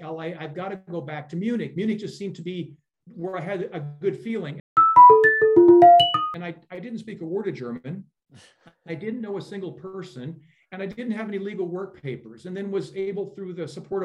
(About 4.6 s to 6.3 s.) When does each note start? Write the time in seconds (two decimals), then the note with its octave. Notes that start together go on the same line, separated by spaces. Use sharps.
4.77 E6
4.96 B5
5.10 A4
5.24 A6
5.42 A4
5.56 F4
5.68 F4
5.82 F5
6.00 F#7
6.14 D#6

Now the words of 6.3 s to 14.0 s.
And I, I didn't speak a word of German. I didn't know a single person and I didn't have any legal work papers, and then was able, through the support